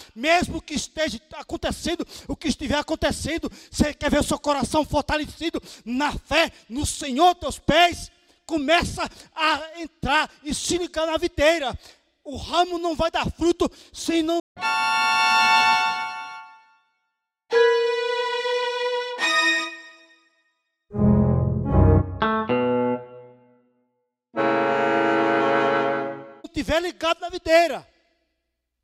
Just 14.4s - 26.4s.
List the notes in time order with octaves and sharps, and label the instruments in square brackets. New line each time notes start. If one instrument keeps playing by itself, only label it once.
[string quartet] F#5 A5 C#6 F6
[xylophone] A#4 G#6 [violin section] B4
[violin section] E4 D#6 A#6
[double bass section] F1 C2 G#3
A1
C2 F#2 D#3 C#4
[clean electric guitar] A3
B2
[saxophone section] A2 C#3 A#3 E4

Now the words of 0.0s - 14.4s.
mesmo que esteja acontecendo o que estiver acontecendo. Você quer ver o seu coração fortalecido na fé no Senhor, teus pés. Começa a entrar e se ligar na videira. O ramo não vai dar fruto se não